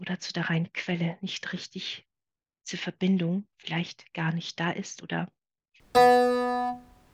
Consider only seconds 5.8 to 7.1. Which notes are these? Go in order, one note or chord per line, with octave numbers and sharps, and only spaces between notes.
B3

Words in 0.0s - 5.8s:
oder zu der reinen Quelle nicht richtig, diese Verbindung vielleicht gar nicht da ist oder